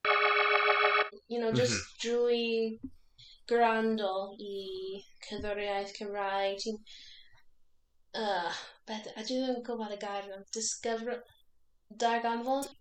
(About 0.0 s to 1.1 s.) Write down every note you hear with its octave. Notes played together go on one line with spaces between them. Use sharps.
G#4 D5 D#5 F#5 C#6 E6